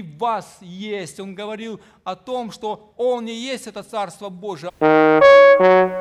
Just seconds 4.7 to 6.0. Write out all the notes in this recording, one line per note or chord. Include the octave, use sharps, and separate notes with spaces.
D#3
C#5
F#3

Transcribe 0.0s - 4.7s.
вас есть. Он говорил о том, что он и есть это царство Божие,